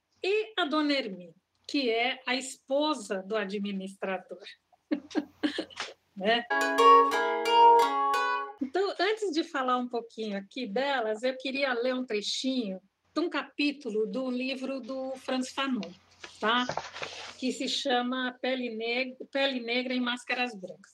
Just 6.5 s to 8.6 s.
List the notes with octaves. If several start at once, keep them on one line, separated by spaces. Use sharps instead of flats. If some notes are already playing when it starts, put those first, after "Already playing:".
Already playing: C#4 E4 G#4
B4
A#4 C#5
A#3 E4 G#4
A#4
C#4 G#4
B4